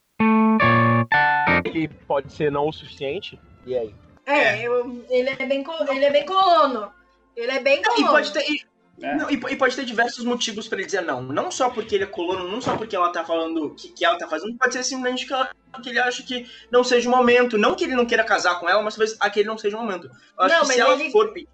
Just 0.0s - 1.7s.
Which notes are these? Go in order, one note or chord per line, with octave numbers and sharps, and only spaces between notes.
A3
A#2 F3 C#5 D5
F#5 A5
F2 D4 D#4 A#4